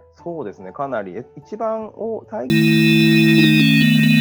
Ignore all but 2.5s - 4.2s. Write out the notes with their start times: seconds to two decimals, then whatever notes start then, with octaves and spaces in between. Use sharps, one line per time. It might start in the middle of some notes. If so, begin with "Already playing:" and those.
Already playing: D#3 A3 E4
3.38 D#4
3.60 C#4
3.81 B3
4.03 B3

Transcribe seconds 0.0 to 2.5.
そうですね、かなり。一番を